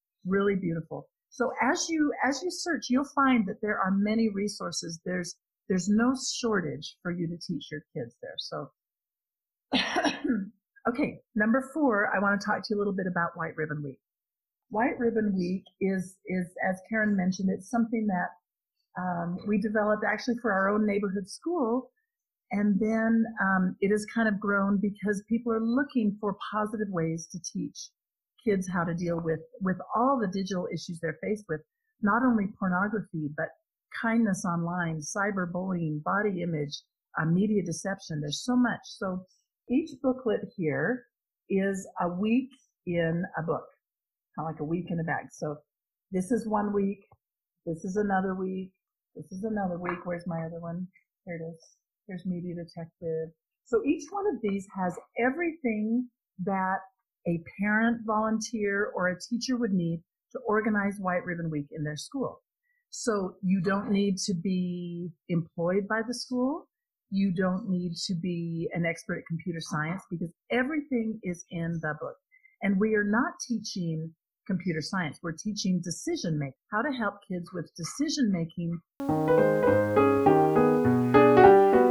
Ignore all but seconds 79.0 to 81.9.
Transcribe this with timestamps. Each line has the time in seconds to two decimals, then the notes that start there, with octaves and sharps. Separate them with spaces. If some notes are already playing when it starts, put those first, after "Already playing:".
Already playing: C#4
79.09 D#3
79.28 B4
79.38 G#3 C5
79.63 B4
79.67 G#2 C5
79.96 C#4 G#4
80.26 D#3 G4
80.56 B3 G#4
80.85 B2
81.14 D4 G#4
81.37 F#4
81.44 G3 G4
81.73 B3 F#4